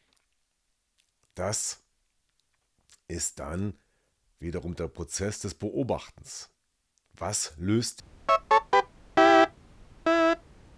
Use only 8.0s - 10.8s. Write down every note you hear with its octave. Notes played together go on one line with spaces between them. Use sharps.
C#5 E5
A4 C#5
G4 B4
E4 G4
E4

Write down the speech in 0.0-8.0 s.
Das ist dann wiederum der Prozess des Beobachtens. Was löst